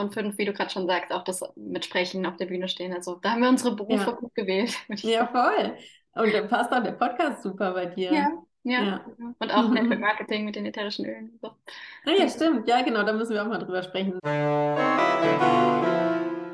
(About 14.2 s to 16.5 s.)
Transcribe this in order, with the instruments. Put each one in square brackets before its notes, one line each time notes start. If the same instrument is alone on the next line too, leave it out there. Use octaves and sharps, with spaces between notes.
[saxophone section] D3
B3 C4 D#4 C#5
F#3 E4 F4 G4 B4 D#5
B2 D3 E3 F#3 A3 E4
B2 D3 B3 F4 F#4
F3 E4